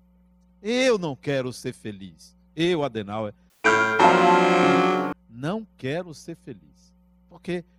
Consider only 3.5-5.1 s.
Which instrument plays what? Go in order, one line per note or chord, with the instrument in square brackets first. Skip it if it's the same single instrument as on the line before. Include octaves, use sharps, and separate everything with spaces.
[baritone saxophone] A2 [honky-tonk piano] F6 G6 D7
[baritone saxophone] F3 [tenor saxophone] F#3 [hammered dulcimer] A#3 C4 D4 [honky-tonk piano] F5 A5
[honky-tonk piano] C#3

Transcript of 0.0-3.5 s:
Eu não quero ser feliz. Eu, Adenauer,